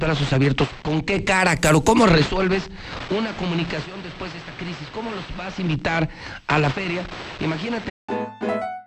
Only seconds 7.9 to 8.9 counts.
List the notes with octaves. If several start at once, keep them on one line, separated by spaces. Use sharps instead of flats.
A2 G#3 B3 A5
A2 G#3 B3
E5
F#5